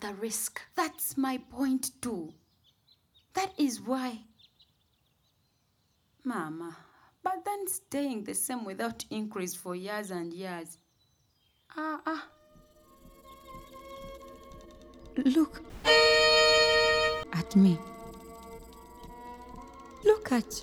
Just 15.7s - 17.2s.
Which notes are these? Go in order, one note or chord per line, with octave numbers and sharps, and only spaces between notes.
A#4 D#5